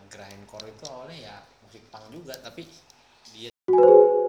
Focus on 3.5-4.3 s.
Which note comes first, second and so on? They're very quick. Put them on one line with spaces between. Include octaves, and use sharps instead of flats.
F#4 G#5 B4 C5 G#4